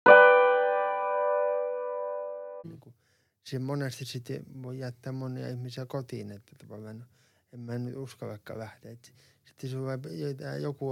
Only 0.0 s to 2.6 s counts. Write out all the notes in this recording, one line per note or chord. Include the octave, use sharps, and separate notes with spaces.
B4 D5 G5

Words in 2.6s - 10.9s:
mm. niin kuin, se monesti sitten voi jättää monia ihmisiä kotiin, että tavallaan no, en mä nyt uskallakaan lähteä. Sitten sulla joku